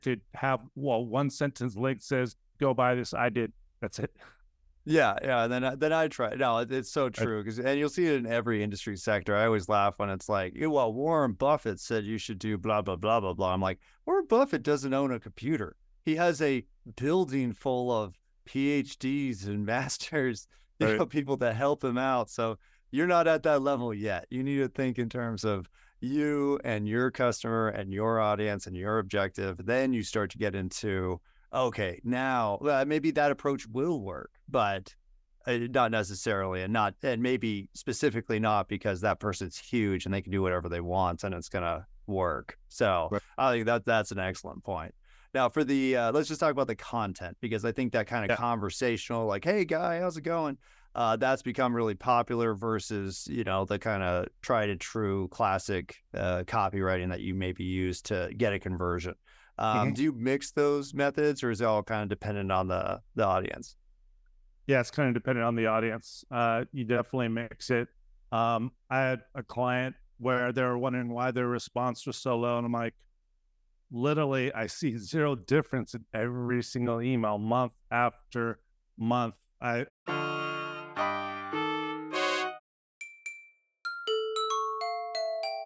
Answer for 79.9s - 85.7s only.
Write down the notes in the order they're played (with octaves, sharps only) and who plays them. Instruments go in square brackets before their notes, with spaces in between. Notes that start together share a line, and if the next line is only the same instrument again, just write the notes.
[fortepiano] D3 F3 [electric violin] D#5 F6 [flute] C#6
[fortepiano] G2 D#5 B5 [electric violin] G5 [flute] D6
[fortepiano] D#3 [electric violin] A4
[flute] F#4 [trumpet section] C5 C#5 [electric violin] D#5 F#5
[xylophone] D7
D7
F6
A4
E6
C#6
F5
E5
G5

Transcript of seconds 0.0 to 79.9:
could have well one sentence link says, "Go buy this." I did. That's it. Yeah, yeah. And then I- then I try. No, it- it's so true because and you'll see it in every industry sector. I always laugh when it's like, "Yeah, well, Warren Buffett said you should do blah blah blah blah blah. I'm like, Warren Buffett doesn't own a computer. He has a building full of PhDs and masters, you Right. know, people that help him out. So you're not at that level yet. You need to think in terms of you and your customer and your audience and your objective. Then you start to get into okay, now maybe that approach will work, but uh, not necessarily, and not, and maybe specifically not because that person's huge and they can do whatever they want and it's gonna work. So Right. I think that that's an excellent point. Now for the uh, let's just talk about the content because I think that kind of Yeah. conversational, like, hey guy, how's it going? Uh, that's become really popular versus you know the kind of tried and true classic uh, copywriting that you maybe use to get a conversion. Um, Mhm. Do you mix those methods, or is it all kind of dependent on the the audience? Yeah, it's kind of dependent on the audience. Uh, you definitely mix it. Um, I had a client where they were wondering why their response was so low, and I'm like, literally, I see zero difference in every single email, month after month. I,